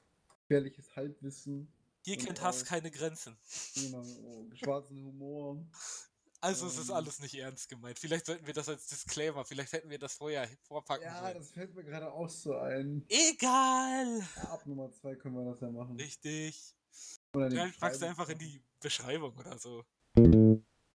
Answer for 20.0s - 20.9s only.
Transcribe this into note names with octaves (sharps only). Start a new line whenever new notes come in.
A#2
E2
A2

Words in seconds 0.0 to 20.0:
gefährliches Halbwissen, Hier kennt Hass keine Grenzen. genau, schwarzen Humor. Also es ist Ähm. alles nicht ernst gemeint. Vielleicht sollten wir das als Disclaimer, vielleicht hätten wir das vorher vorpacken Ja, sollen. das fällt mir gerade auch so ein. Egal. Ja, ab Nummer 2 können wir das ja machen. Richtig. Oder in die Ja, ich pack's Beschreibung. einfach in die Beschreibung oder so.